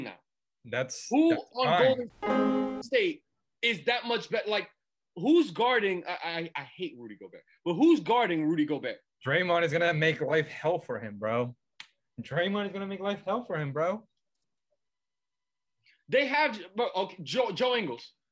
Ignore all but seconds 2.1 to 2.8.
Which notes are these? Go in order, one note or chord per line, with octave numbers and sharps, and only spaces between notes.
G#3 C4 G#4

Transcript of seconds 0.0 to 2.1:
now. That's Who that's on fine. Golden